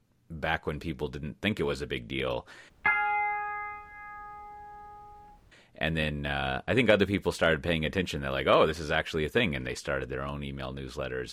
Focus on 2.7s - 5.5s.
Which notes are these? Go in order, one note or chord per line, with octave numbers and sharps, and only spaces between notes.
G#4 G#5 F6